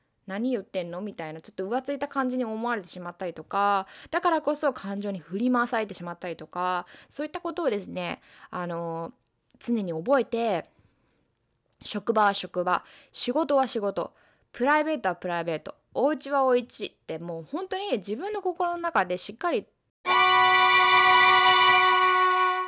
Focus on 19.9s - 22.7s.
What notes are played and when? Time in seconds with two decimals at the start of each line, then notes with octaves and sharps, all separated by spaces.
20.08 F#4 F#5 B5 D6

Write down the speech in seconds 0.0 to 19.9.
何言ってんの？みたいなちょっと浮ついた感じに思われてしまったりとかだからこそ感情に振り回されてしまったりとかそういったことをですねあの常に覚えて職場は職場仕事は仕事プライベートはプライベート、お家はお家ってもう本当に自分の心の中でしっかり